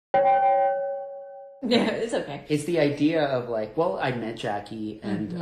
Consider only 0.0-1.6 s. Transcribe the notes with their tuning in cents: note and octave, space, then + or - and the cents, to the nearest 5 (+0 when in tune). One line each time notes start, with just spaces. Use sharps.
C#5 +0 G5 +0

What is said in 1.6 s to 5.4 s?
Mm-hmm. yeah, it's okay. It's the idea of like, well, I met Jackie and Mm-hmm.